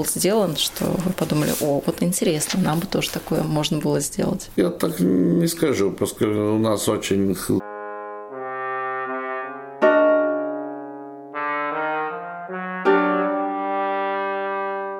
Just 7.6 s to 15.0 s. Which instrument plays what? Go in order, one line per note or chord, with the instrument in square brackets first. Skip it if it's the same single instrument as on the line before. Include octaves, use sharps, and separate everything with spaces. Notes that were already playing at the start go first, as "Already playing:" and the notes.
Already playing: [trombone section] G#2
C3
C3
C#3
[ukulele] D4 F#4 A#4 D#5
[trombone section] D3
D#3
F3
F#3
[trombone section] F#3 [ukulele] D4 G4 A#4 D5
[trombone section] G3